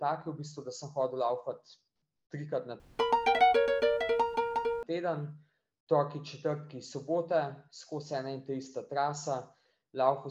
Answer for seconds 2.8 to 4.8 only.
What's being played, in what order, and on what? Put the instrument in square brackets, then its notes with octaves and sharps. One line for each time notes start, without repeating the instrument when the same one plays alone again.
[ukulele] A#4 B5
A#5
A#4 G5
E5
F#5
A#4 C#5
C#5
A#4 D5
E5
A#4
A#5
A#4 A#5
A#5
A#4